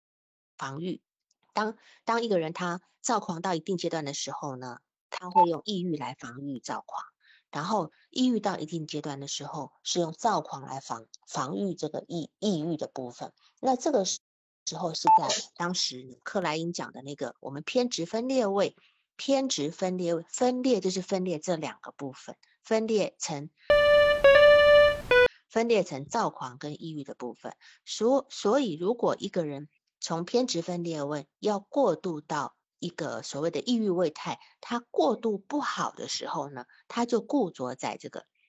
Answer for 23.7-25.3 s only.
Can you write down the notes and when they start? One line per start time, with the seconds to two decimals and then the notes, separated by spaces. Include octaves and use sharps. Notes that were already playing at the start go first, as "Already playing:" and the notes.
Already playing: D5
24.24 C#5
24.34 D5
25.11 B4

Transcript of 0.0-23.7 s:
防御。当当一个人他躁狂到一定阶段的时候呢，他会用抑郁来防御躁狂；然后抑郁到一定阶段的时候，是用躁狂来防防御这个抑抑郁的部分。那这个是时候是在当时克莱因讲的那个我们偏执分裂位，偏执分裂分裂就是分裂这两个部分，分裂成。